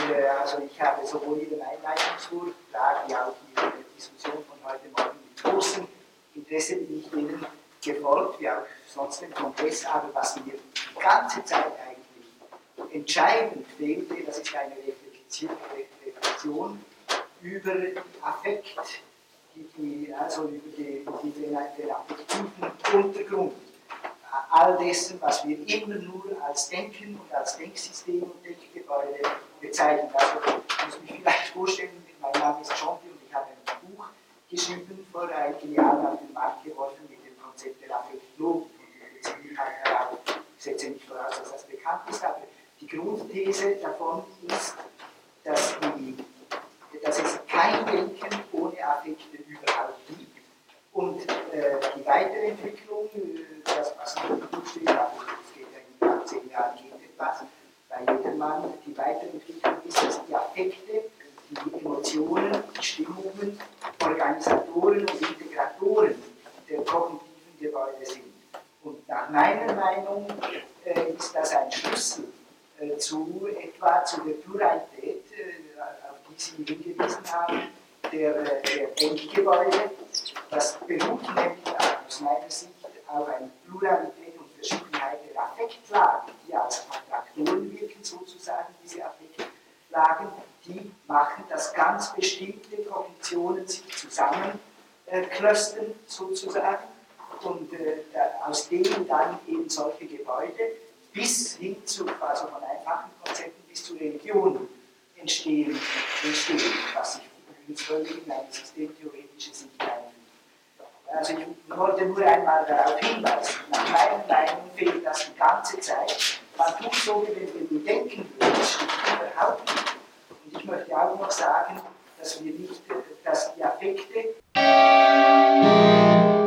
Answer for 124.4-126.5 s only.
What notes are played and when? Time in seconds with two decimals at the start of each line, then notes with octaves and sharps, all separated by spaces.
124.56 C#4 G4 D#5 E5
125.62 F3 G#3 A#4